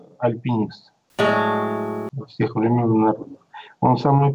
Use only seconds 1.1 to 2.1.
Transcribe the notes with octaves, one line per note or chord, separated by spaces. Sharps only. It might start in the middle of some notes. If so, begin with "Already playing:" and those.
A2 F#3 G#3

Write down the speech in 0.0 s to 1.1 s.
альпинист